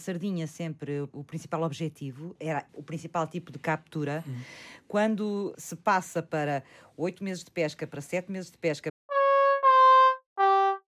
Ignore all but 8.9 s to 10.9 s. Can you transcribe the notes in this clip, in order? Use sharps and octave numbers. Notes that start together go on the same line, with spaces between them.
C#5
C5
G4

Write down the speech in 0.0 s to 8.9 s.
sardinha sempre o principal objetivo, era o principal tipo de captura, uhum. quando se passa para oito meses de pesca, para sete meses de pesca,